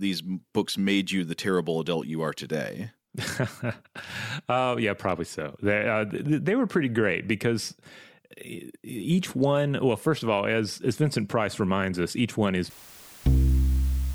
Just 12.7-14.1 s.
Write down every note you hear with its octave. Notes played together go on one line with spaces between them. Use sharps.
C2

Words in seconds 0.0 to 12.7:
these books made you the terrible adult you are today. Oh, yeah, probably so. They uh, they were pretty great because each one well first of all as as vincent price reminds us each one is